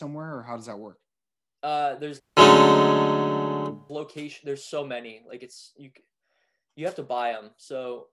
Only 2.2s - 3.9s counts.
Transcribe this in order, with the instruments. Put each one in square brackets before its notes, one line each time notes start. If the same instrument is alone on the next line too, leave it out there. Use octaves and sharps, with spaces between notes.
[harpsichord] D3 F#3 G#3 A3 C#4 D#4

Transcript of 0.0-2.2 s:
somewhere, or how does that work? Uh, there's